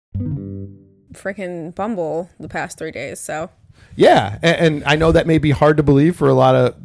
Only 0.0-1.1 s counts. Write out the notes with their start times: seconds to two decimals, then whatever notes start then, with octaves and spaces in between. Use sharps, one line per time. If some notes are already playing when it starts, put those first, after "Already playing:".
0.15 G2
0.20 B3
0.26 D#3
0.31 C#3
0.37 G2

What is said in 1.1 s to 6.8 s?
freaking bumble the past three days so Yeah, and, and I know that may be hard to believe for a lot of